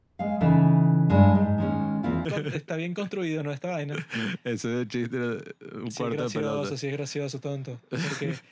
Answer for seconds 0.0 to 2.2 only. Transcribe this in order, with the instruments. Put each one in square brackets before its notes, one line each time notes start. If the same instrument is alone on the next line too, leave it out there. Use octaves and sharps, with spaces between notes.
[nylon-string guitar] G#3 F5
C#3 E3 D#4 E4 A4
G2 G#3
G#2
D#3 G#3 C#4
E2 C4 E4 F4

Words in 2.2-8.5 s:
está bien construido, ¿no? Esta vaina. Ese es el chiste, un Sí, es cuarto de gracioso, pelota. sí, es gracioso, tonto. Porque